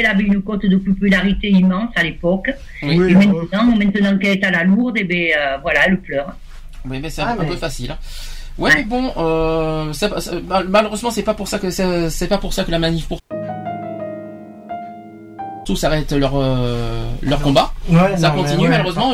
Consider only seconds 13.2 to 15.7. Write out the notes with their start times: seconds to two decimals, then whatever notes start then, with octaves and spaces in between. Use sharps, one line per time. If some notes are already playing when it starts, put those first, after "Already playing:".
13.31 A2 E3 G#3 D#5
13.48 F#5
13.66 F5
13.82 E5
13.99 D#5
14.69 F5
15.39 G5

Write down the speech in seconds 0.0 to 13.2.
elle avait une cote de popularité immense à l'époque. Oui. Et Oui, maintenant, maintenant qu'elle est à la lourde, et ben euh, voilà, elle pleure. Oui, mais c'est Ah, un, mais- peu facile. hein. Ouais, mais bon, euh, malheureusement, c'est pas pour ça que c'est c'est pas pour ça que la manif pour